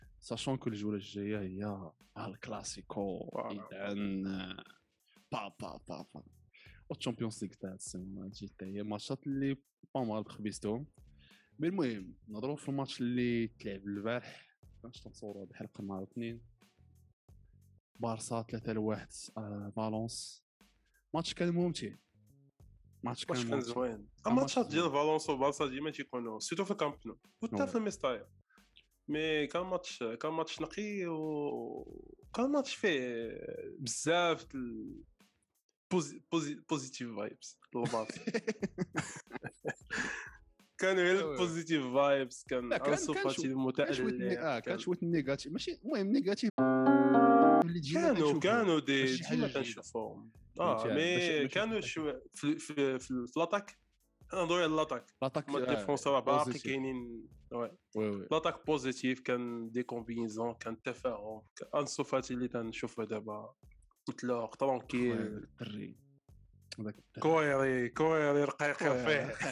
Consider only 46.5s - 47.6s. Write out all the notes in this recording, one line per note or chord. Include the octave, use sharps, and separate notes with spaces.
C3
C#4
A#3
D#3